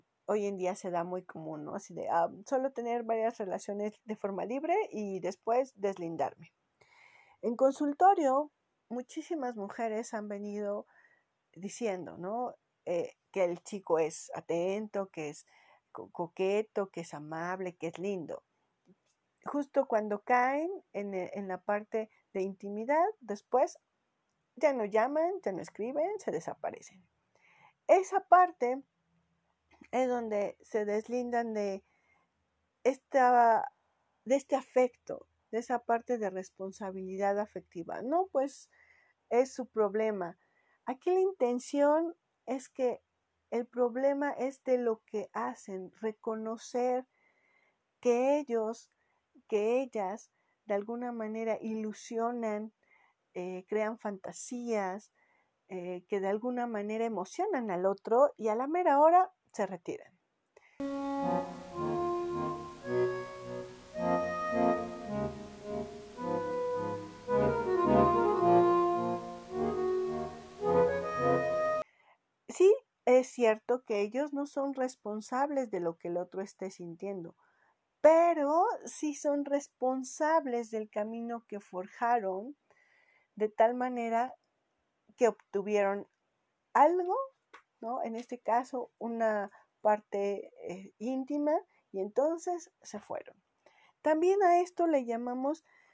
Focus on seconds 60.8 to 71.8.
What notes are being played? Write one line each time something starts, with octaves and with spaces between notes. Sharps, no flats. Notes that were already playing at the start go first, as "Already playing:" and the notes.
Already playing: C#4
F#2 F3 B3
F2 D#3 A#3 F4
F2 D#3 A#3
B2 F#3 B3 C#5
B2 F#3 B3
F2 F3 A#3 D#5
F2 F3 A#3
D#2 C#3 G#3
D#2 C#3 G#3
G#2 F3 B3 B4
G#2 F3 B3
D#2 C#3 G#3 B3 B4
B4
A#4
F#4
F4
D#2 C#3 G#3 B3 D#4
F4
A#4
G#4
F#4
A#2 F3 A#3 F4
A#2 F3 A#3
D#2 D#3 A#3 F#4
G#4
F#4
D#2 D#3 A#3
F2 C#3 F3 B3 G#4
B4
C#5
D#5
F2 C#3 F3 B3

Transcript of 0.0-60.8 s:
hoy en día se da muy común, ¿no? Así de ah, solo tener varias relaciones de forma libre y después deslindarme. En consultorio, muchísimas mujeres han venido diciendo, ¿no? Eh, que el chico es atento, que es coqueto, que es amable, que es lindo. Justo cuando caen en, en la parte de intimidad, después ya no llaman, ya no escriben, se desaparecen. Esa parte es donde se deslindan de, esta, de este afecto, de esa parte de responsabilidad afectiva. No, pues es su problema. Aquí la intención es que el problema es de lo que hacen, reconocer que ellos, que ellas, de alguna manera ilusionan, eh, crean fantasías, eh, que de alguna manera emocionan al otro y a la mera hora se retiran.